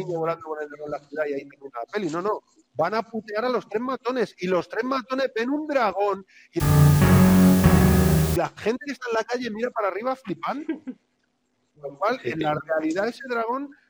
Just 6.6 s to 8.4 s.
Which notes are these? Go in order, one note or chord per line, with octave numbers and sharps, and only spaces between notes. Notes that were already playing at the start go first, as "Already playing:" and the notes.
Already playing: G1 F2 D3
F#2 C#3 F#3
D#2 D#3 F#3